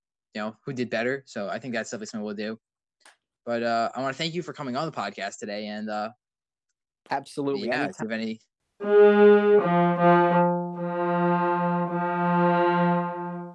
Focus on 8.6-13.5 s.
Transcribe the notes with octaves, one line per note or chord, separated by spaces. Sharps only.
G#3
F3
F3
F3
F3